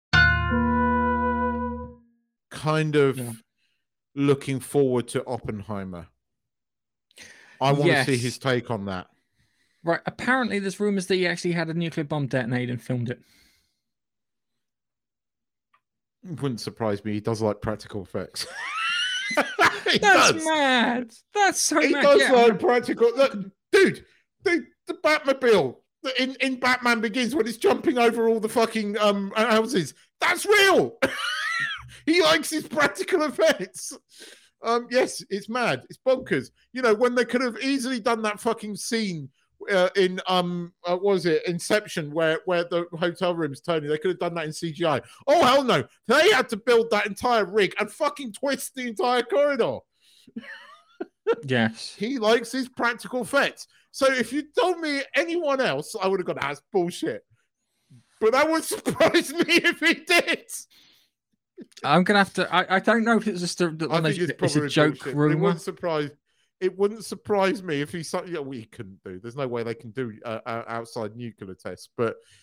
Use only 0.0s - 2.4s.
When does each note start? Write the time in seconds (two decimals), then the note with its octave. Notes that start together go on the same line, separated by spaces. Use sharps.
0.13 D#2 A2 F4 F#6
0.51 A#3 B4